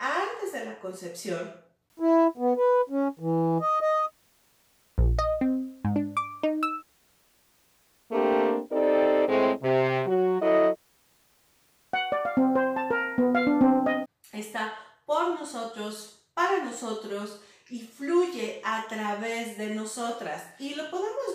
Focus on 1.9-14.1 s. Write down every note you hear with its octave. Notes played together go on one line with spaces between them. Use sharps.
E4
B3
B4
C#4
E3
D#5
D#5
A#1
D#5
C4
G#2
D4
D6
D#4
E6
A3 A#3 C4 D4 G4 A#4
C4 D#4 G4 A4 D5
A2 G#3 C4
C3
F#3 F#4
F#3 E4 A4 D#5
F#5
D5
F5
C4
C5
A5
A#4
B3
F5
D4
C4
D#5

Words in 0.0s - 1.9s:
antes de la concepción,